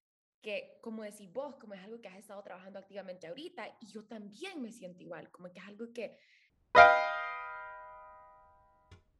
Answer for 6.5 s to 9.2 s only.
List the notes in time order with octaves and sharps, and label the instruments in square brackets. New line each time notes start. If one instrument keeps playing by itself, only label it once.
[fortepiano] B4 D#5 F5 G5